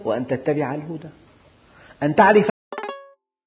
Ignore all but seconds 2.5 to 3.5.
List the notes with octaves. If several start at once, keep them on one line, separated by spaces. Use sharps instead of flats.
D5
A4
G#4
C#5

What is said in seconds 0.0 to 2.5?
وأن تتبع الهدى. أن تعرف